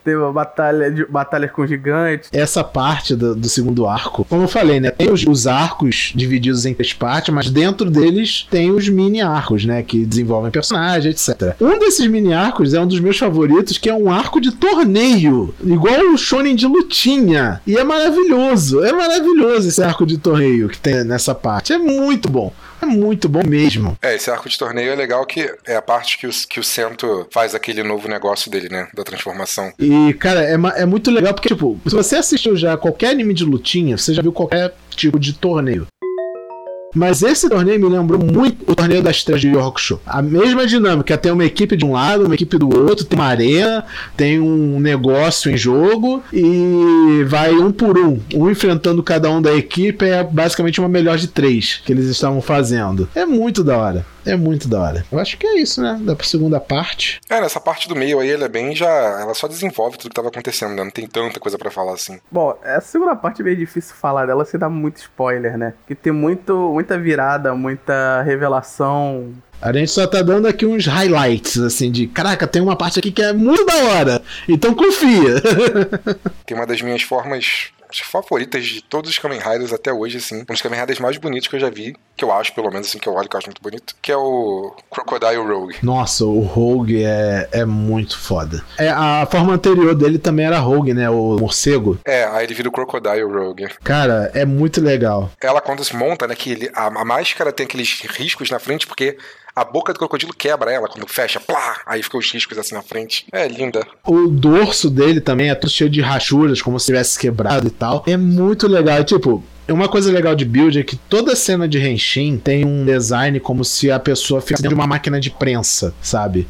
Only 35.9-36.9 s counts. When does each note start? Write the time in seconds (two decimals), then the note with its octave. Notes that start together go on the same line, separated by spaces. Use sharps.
36.02 F#4
36.18 E5
36.35 A#4
36.50 A#5
36.67 C#5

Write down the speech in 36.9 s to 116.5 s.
Mas esse torneio me lembrou muito o torneio das três de Yorkshire. A mesma dinâmica, tem uma equipe de um lado, uma equipe do outro, tem uma arena, tem um negócio em jogo e vai um por um, um enfrentando cada um da equipe, é basicamente uma melhor de três que eles estavam fazendo. É muito da hora. É muito da hora. Eu acho que é isso, né? Da segunda parte. É, nessa parte do meio aí, ela é bem já. Ela só desenvolve tudo que tava acontecendo, né? Não tem tanta coisa para falar assim. Bom, essa segunda parte é meio difícil falar dela, se dá muito spoiler, né? Que tem muito, muita virada, muita revelação. A gente só tá dando aqui uns highlights, assim, de caraca, tem uma parte aqui que é muito da hora. Então confia. tem uma das minhas formas favoritas de todos os Kamen Riders até hoje, assim. Um dos Kamen Riders mais bonitos que eu já vi, que eu acho, pelo menos, assim, que eu olho que eu acho muito bonito, que é o Crocodile Rogue. Nossa, o Rogue é, é muito foda. É, a forma anterior dele também era Rogue, né? O morcego. É, aí ele vira o Crocodile Rogue. Cara, é muito legal. Ela, quando se monta, né, que ele, a, a máscara tem aqueles riscos na frente, porque a boca do crocodilo quebra ela quando fecha, plá, aí fica os riscos assim na frente. É linda. O dorso dele também é todo cheio de rachuras, como se tivesse quebrado e tal. É muito legal. tipo, uma coisa legal de build é que toda cena de Henshin tem um design como se a pessoa fosse dentro de uma máquina de prensa, sabe?